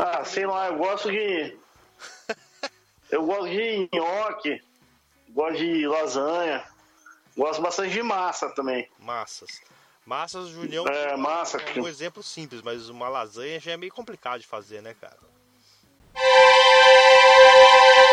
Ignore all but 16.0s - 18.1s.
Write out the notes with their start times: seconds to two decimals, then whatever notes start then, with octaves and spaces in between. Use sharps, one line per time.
16.14 C5 G5 A5 B5